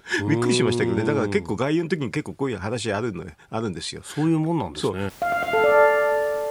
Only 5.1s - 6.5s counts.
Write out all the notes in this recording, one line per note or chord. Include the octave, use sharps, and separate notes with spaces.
F5
F5
F5
A4
D5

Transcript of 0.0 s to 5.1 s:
びっくりしましたけどね、だから結構外遊の時に結構こういう話あるのあるんですよ。そういうもんなんですね。